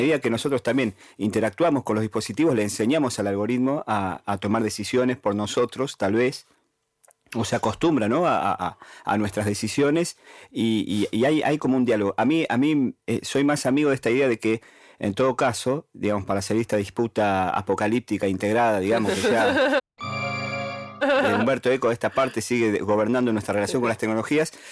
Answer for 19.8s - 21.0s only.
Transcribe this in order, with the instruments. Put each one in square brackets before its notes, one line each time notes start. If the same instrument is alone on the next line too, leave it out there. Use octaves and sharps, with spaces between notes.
[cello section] G#2 C3 [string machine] C#5 F5 [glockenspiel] D6 D#6 [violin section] D7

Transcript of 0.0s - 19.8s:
medida que nosotros también interactuamos con los dispositivos, le enseñamos al algoritmo a, a tomar decisiones por nosotros, tal vez, o se acostumbra ¿no? a, a- a nuestras decisiones y, y- y hay, hay como un diálogo. A mí, a mí eh, soy más amigo de esta idea de que, en todo caso, digamos, para salir esta disputa apocalíptica integrada, digamos, que ya